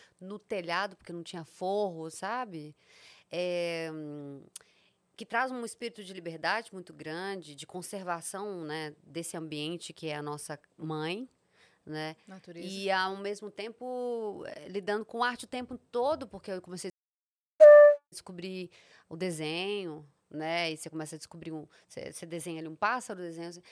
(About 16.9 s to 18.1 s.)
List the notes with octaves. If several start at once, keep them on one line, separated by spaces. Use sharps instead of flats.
D#5
D5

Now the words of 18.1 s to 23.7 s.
descobrir o desenho, né? E você começa a descobrir um. Você, você desenha ali um pássaro, desenha.